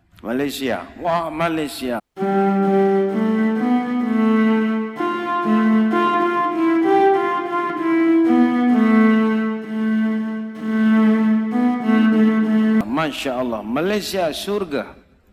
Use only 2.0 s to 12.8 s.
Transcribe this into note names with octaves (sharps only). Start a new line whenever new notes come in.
G3
G3
A3
B3
A3
F4
A3
F4
F4
E4
G4
F4
F4
E4
B3
A3
A3
A3
B3
A3
A3
A3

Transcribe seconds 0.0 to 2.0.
Malaysia. Wah, Malaysia.